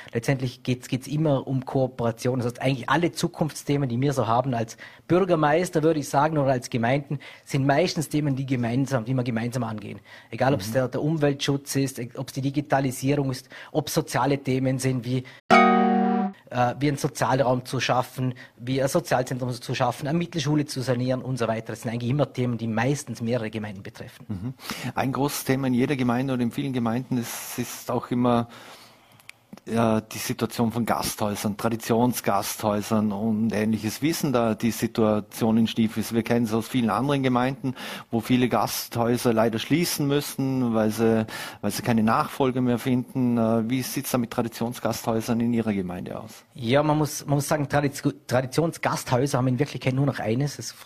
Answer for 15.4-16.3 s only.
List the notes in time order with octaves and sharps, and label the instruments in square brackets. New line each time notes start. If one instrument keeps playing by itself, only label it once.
[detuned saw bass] G3 [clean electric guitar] A#3 [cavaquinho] F#4 G5 D#6 [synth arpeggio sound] E5 F5 C#7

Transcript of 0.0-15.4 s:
Letztendlich geht es immer um Kooperation. Das heißt, eigentlich alle Zukunftsthemen, die wir so haben als Bürgermeister, würde ich sagen, oder als Gemeinden, sind meistens Themen, die gemeinsam, die wir gemeinsam angehen. Egal, ob es mhm. der, der Umweltschutz ist, ob es die Digitalisierung ist, ob soziale Themen sind, wie,